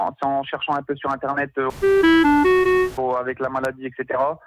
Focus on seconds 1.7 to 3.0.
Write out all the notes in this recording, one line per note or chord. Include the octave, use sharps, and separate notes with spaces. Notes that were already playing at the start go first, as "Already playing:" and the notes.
G4
E4
D4
F#4
F#4